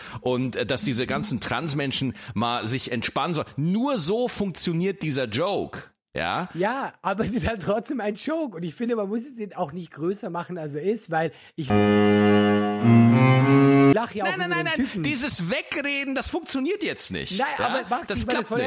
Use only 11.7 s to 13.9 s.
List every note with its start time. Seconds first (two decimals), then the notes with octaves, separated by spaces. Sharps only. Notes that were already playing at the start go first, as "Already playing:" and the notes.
Already playing: G#2
12.81 A#2
13.12 C3
13.44 C#3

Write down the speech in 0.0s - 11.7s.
Und äh, dass diese ganzen Transmenschen mal sich entspannen sollen. Nur so funktioniert dieser Joke. Ja. Ja, aber es ist halt trotzdem ein Joke. Und ich finde, man muss es auch nicht größer machen, als er ist, weil ich